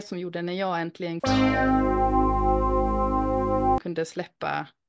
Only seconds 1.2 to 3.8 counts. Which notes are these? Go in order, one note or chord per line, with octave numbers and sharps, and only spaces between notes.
G#1 C4